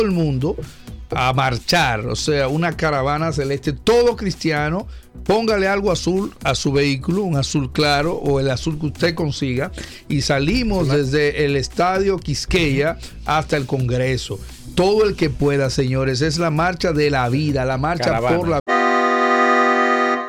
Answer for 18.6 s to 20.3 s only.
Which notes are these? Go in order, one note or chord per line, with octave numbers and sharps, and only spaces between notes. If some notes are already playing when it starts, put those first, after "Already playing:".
B3 F4 G4 D#5